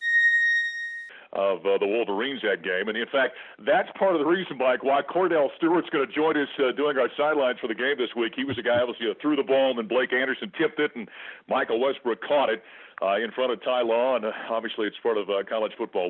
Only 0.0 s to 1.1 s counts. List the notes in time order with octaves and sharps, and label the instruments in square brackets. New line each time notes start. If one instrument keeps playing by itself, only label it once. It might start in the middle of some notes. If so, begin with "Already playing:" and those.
[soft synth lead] A#6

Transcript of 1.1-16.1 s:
of uh, the Wolverines that game. And in fact, that's part of the reason, Mike, why Kordell Stewart's going to join us uh, doing our sidelines for the game this week. He was a guy, obviously, who threw the ball, and then Blake Anderson tipped it, and Michael Westbrook caught it uh, in front of Ty Law, and uh, obviously it's part of uh, college football